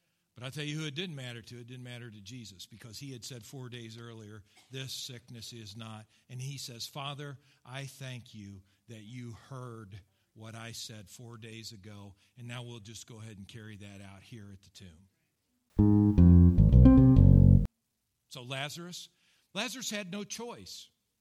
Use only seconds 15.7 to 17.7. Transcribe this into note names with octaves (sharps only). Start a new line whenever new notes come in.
G#2
F2
G#1
B1
C4
C3
F#1